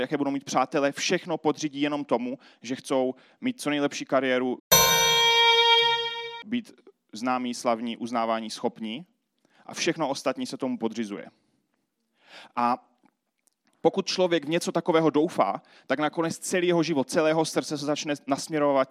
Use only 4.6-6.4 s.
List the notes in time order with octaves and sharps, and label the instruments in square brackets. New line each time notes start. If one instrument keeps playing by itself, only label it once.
[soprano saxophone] A#4 [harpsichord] C5 F#5